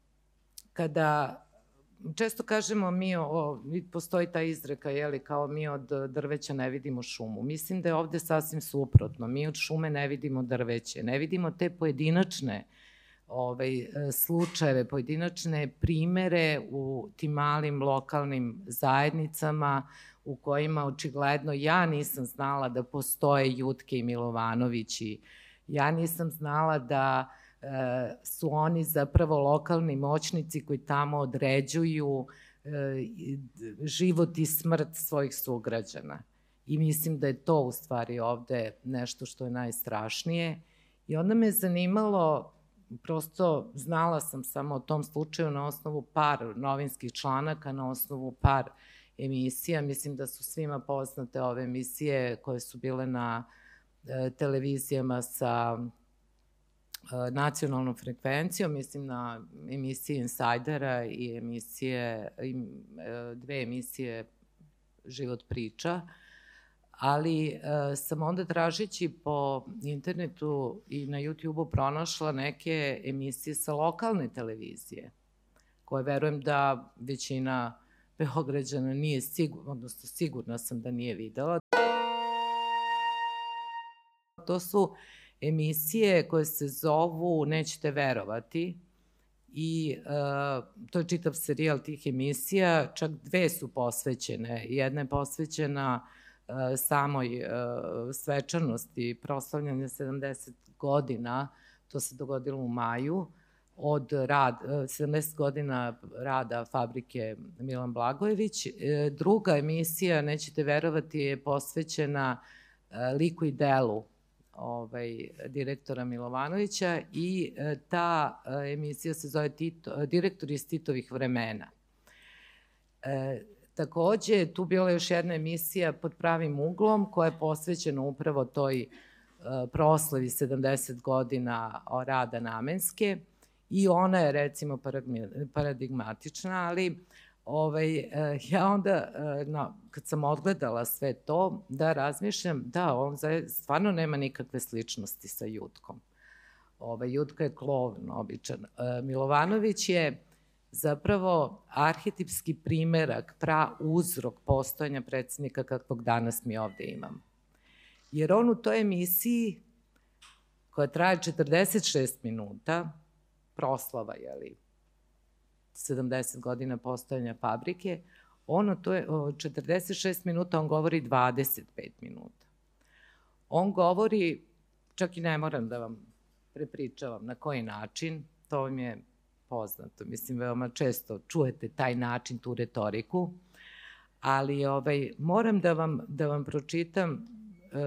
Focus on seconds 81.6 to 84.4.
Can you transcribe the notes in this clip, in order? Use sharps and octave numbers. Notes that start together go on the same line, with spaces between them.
A#3 B4 A#5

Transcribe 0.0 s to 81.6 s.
kada često kažemo mi, o, postoji ta izreka, jeli, kao mi od drveća ne vidimo šumu. Mislim da je ovde sasvim suprotno. Mi od šume ne vidimo drveće, ne vidimo te pojedinačne ovaj, slučajeve, pojedinačne primere u tim malim lokalnim zajednicama u kojima očigledno ja nisam znala da postoje Jutke i Milovanovići, ja nisam znala da su oni zapravo lokalni moćnici koji tamo određuju e, život i smrt svojih sugrađana. I mislim da je to u stvari ovde nešto što je najstrašnije. I onda me zanimalo, prosto znala sam samo o tom slučaju na osnovu par novinskih članaka, na osnovu par emisija. Mislim da su svima poznate ove emisije koje su bile na e, televizijama sa nacionalnom frekvencijom, mislim na emisije Insajdera i emisije, e, dve emisije Život priča, ali e, sam onda tražeći po internetu i na YouTube-u pronašla neke emisije sa lokalne televizije, koje verujem da većina Beograđana nije sigurna, odnosno sigurna sam da nije videla.